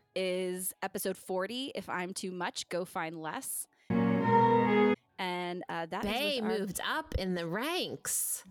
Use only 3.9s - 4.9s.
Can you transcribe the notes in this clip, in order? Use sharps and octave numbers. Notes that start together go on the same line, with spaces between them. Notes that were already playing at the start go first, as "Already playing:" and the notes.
Already playing: A#2 F#3 A#3 C#4
B2 G#3 B3 A#4
G#4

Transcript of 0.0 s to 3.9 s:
is episode 40 If I'm Too Much, Go Find Less.